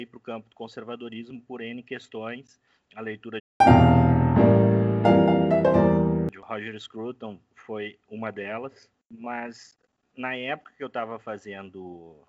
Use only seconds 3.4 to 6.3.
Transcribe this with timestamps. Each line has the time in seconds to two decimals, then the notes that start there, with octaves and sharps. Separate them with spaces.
3.60 G5
3.66 E1 E2 C3 F5
4.36 A1 A2 G3 A#3
5.04 F2 E3 G3 A#3 F5
5.28 F5
5.51 E5
5.65 C5
5.74 E2 E3 G3 A#3 D5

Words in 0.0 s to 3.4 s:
para o campo do conservadorismo por N questões. A leitura